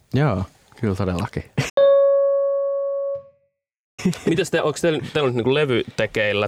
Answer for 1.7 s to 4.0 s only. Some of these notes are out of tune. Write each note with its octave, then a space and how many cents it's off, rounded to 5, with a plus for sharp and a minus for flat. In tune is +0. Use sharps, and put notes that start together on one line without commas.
C#5 +5